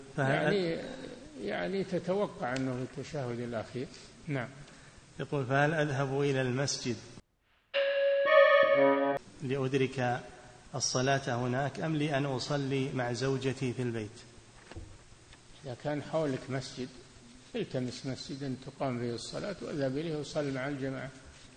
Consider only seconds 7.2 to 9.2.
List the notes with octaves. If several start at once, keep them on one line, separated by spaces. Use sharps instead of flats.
C#5
D5 D#5 C#6
C#3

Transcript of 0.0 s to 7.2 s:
فهل يعني يعني تتوقع أنه في التشهد الأخير. نعم. يقول فهل أذهب إلى المسجد